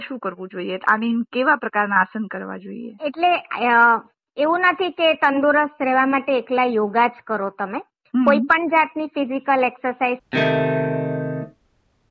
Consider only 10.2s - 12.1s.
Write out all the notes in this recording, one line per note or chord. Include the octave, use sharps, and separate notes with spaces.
C3 D#3 A3